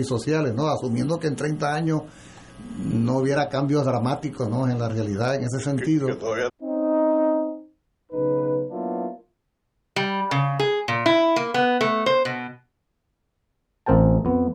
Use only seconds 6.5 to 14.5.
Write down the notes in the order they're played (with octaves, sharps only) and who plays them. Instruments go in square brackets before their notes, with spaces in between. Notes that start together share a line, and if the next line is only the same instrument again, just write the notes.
[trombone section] C4 C#4 D#4
B1 C#3 D#4 B4
F#3 A#3 B3 D4 E4 F4
[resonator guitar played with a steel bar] G3
C#3
G#4
A#2
E4
A#3
B3
A3
C5
B2
[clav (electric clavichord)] A1 C4 A#4 G5 A5
F2 B3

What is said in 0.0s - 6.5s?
sociales, ¿no? Asumiendo que en 30 años no hubiera cambios dramáticos ¿no? en la realidad en ese sentido. Que, todavía